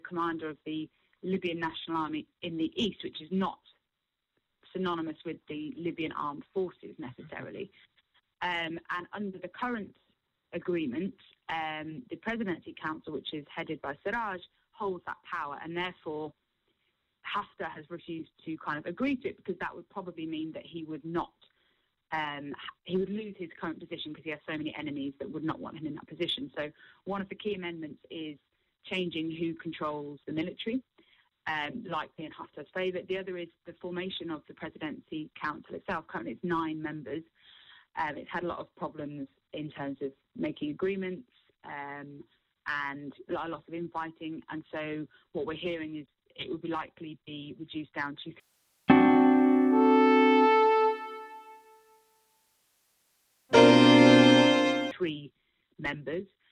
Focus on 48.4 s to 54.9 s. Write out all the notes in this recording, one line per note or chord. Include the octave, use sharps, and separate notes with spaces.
C4 D4 F#4
A4
B2 C4 D4 F4 A#4 C5 D5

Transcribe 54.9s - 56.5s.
three members.